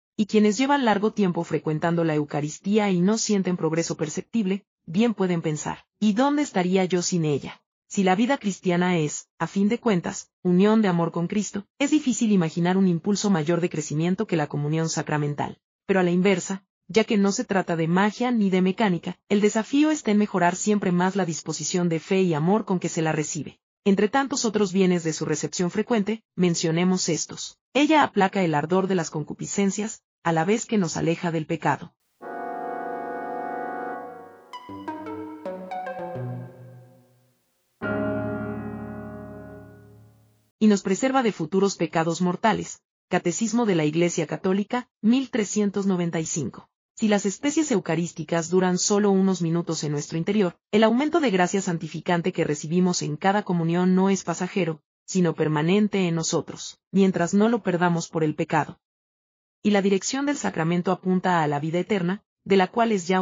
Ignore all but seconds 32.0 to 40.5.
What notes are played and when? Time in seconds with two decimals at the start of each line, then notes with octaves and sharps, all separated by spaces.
32.22 G2 F3 A#3 B3 C#4 F#4
34.53 B5
34.69 G2
34.88 D#4
35.06 A4
35.46 F#3
35.71 F#5
35.86 C5
35.99 F3
36.15 B2
37.81 D1 A1 G#3 C#4 F6